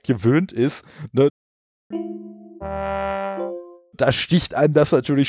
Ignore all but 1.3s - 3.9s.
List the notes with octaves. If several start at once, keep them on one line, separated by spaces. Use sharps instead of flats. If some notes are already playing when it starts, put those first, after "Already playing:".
G#3 E4 F4
D#2 G3
F4 C5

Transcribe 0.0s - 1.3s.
gewöhnt ist, ne,